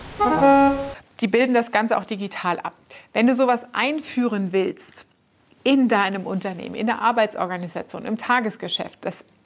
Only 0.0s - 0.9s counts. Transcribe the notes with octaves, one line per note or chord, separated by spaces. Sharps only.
G#4
B3
D#4
E3
C#4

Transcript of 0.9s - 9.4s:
Die bilden das Ganze auch digital ab. Wenn du sowas einführen willst in deinem Unternehmen, in der Arbeitsorganisation, im Tagesgeschäft, das